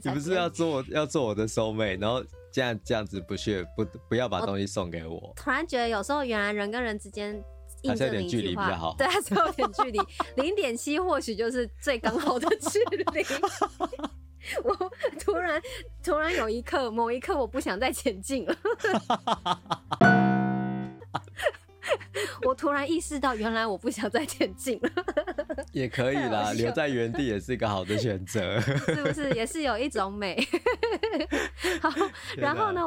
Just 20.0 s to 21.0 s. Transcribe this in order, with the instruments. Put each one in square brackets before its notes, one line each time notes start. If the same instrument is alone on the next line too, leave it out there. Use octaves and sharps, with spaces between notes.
[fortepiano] C2 F#6